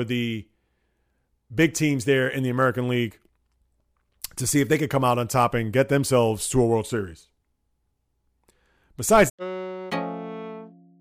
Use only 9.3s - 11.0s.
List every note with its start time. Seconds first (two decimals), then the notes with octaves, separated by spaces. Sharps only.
9.40 F#3
9.91 F3 A3 C#4 D#5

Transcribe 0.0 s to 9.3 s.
the big teams there in the American League to see if they could come out on top and get themselves to a World Series. Besides